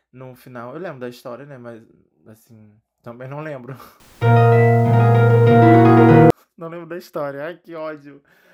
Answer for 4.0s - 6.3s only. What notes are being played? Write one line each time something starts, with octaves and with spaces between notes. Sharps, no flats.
A#2 A#3 A#4
D#5
E5
A#2 G#3 B3
A#4
G#4
A#4
A#4
A#2 A#3 A#4
E4
F#4
G#4
A#4
D#3 A#3 B4